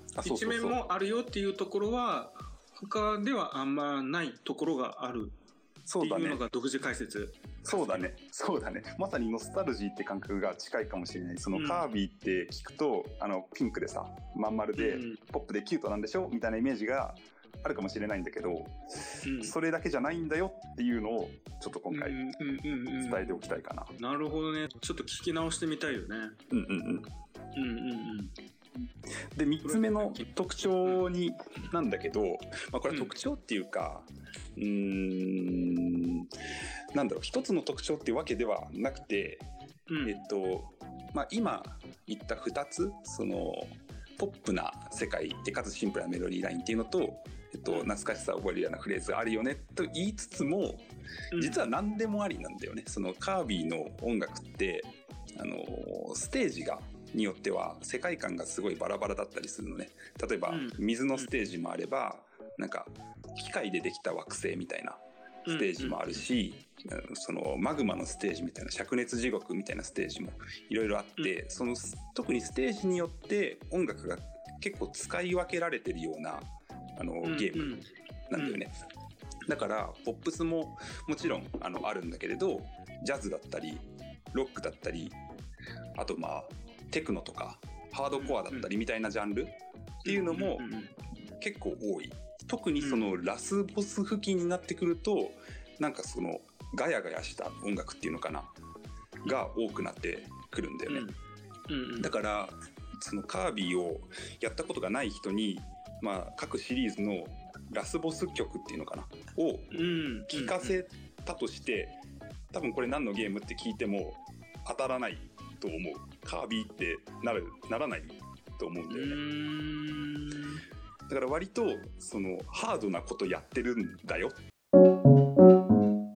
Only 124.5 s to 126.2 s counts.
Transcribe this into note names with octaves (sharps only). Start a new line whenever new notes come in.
F#3 C#4
C#3
F#3 C#4
G#2